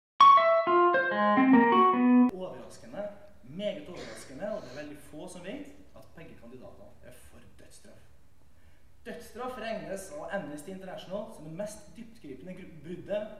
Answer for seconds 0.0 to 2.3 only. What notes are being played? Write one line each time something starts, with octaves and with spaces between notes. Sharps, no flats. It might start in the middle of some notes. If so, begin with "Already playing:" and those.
C#6
E5
F4
C5
G#3
C4
A#3
F#4
B3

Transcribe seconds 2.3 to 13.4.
overraskende, meget overraskende, og det er veldig få som vet, at begge kandidatene er for dødsstraff. Dødsstraff regnes av Amnesty International som det mest dyptgripende bruddet